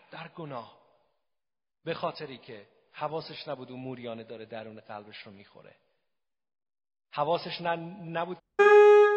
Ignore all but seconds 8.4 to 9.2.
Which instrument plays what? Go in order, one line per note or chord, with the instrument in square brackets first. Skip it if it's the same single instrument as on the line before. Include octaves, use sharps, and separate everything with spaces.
[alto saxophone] G#4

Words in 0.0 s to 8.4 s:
در گناه. به خاطری که حواسش نبود اون موریانه داره درون قلبش رو می‌خوره. حواسش نبود